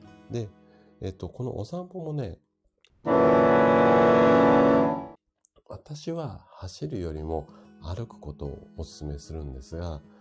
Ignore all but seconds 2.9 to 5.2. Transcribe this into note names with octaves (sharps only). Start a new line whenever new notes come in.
F#2 A#2 D3 E3 C#4 A5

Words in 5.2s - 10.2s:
私は走るよりも歩くことをお勧めするんですが、